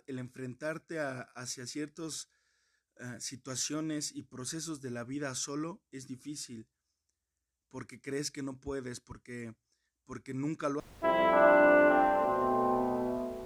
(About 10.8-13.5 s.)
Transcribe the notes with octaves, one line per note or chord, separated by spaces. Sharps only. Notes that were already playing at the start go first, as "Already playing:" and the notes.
F2 C3 G3 C4 E4
D4
C4
B2 A3 C4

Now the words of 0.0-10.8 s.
el enfrentarte hacia ciertas eh, situaciones y procesos de la vida solo es difícil, porque crees que no puedes, porque, porque nunca lo